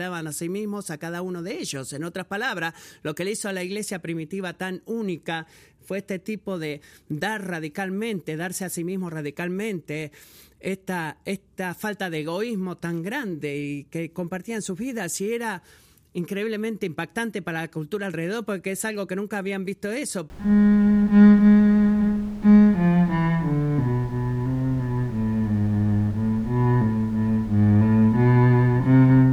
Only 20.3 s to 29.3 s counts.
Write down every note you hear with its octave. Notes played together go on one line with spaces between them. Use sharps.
G#3
G#3
G#3
G#3
F3
E3
D3
B2
B2
C3
B2
A2
G#2
A2
B2
A2
A2
G#2
A2
B2
C3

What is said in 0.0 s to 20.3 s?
daban a sí mismos a cada uno de ellos. En otras palabras, lo que le hizo a la iglesia primitiva tan única fue este tipo de dar radicalmente, darse a sí mismo radicalmente, esta, esta falta de egoísmo tan grande y que compartían sus vidas y era increíblemente impactante para la cultura alrededor porque es algo que nunca habían visto eso.